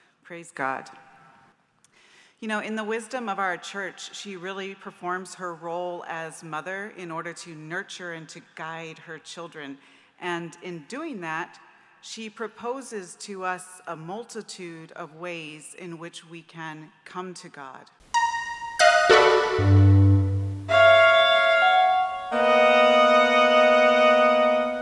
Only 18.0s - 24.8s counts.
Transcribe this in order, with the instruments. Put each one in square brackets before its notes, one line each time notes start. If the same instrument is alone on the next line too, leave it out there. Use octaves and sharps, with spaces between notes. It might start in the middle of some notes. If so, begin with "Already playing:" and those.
[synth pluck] A#5
D#5 F5 F#6
F#4 A4 D5 B5 C#6
[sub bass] G2
[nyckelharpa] C#5 F5 [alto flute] E5
[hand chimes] F#5
[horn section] A#3 B3 D#5 F#5